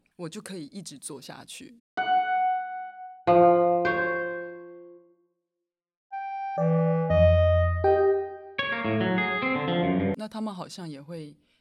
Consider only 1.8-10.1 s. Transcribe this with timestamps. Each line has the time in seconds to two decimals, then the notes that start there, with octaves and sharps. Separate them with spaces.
1.97 F#5
3.27 F3
3.85 C5 C#5
6.13 G5
6.58 E3 D5
7.10 F2 D#5
7.84 G4 D#5 G5
8.59 C#5
8.72 A#3
8.84 A2
9.01 F#3
9.18 G#4
9.42 C4
9.55 D3
9.68 F3
9.83 F#2
10.00 G2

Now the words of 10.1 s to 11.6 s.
那他们好像也会